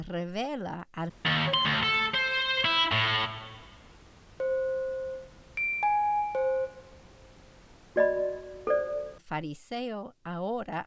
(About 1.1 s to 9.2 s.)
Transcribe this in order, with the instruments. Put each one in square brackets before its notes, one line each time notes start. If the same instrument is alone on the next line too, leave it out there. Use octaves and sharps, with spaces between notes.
[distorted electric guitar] D#2
C6
D2
A4
C5
E4
A2
[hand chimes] C5
D7
G#5
C5
[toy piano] F#4 D5 D#5 B5
A4 C5 D5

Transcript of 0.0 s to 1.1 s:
revela al